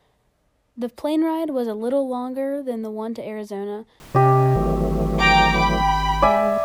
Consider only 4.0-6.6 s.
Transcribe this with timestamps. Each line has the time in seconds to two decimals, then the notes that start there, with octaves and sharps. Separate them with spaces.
4.15 C3 C#4 G4 D#5
4.56 G#1 E3 F#3 A3
5.19 G5 A#5 D6
5.57 G5 B5
6.22 G#3 D5 E5 G#5